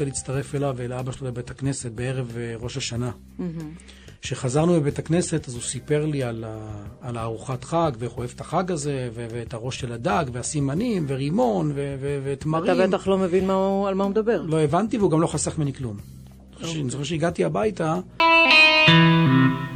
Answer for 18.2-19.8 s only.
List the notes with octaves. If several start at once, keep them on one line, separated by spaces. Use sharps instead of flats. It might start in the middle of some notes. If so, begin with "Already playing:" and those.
Already playing: E4
C4
D#4
E3
C3